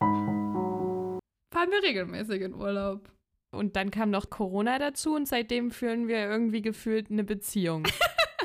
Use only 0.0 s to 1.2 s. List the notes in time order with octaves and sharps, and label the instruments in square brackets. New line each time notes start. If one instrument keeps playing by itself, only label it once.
[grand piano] G#2 B5
G#2
F#3
F#3